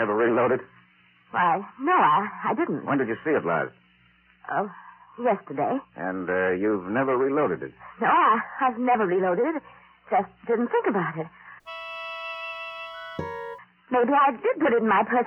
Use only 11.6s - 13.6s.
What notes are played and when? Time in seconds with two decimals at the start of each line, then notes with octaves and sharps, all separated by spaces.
11.67 E5 B5 C#6 E7
12.93 F#6
13.19 A#4 C#5 B5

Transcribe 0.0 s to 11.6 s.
Ever reloaded? Why, no, I, I didn't. When did you see it last? Oh, yesterday. And uh, you've never reloaded it. No, I, I've never reloaded it. Just didn't think about it.